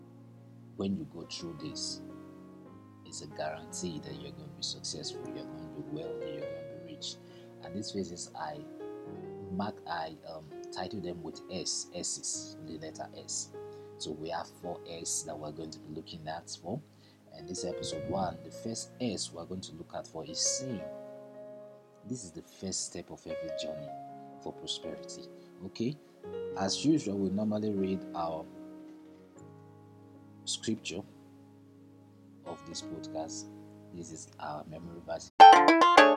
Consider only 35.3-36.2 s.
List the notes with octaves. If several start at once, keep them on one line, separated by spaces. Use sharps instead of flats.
A4 G5
D3 F3
E4
F4
A3 D4 G#4 C#5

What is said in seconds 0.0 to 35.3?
when you go through this, it's a guarantee that you're going to be successful, you're going to be wealthy, you're going to be rich. And these phases, I mark, I um, title them with S, S's, the letter S. So we have four S that we're going to be looking at for. And this episode one, the first S we're going to look at for is saying. This is the first step of every journey for prosperity. Okay? As usual, we normally read our scripture of this podcast. This is our memory verse.